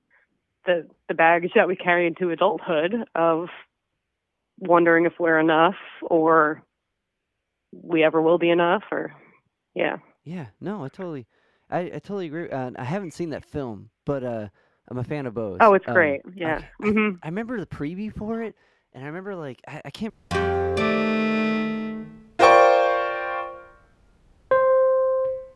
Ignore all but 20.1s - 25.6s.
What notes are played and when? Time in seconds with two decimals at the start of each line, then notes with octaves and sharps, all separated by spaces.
20.31 F2 G4
20.77 D#3 A3 D5
22.39 F4 A#4 C5 D5 G5 C#6
24.51 C5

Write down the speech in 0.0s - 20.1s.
the the baggage that we carry into adulthood of wondering if we're enough or we ever will be enough or yeah. Yeah, no, I totally, I, I totally agree. Uh, I haven't seen that film, but uh, I'm a fan of both. Oh, it's Um, great. I- Yeah. I, hmm I remember the preview for it, and I remember like I, I can't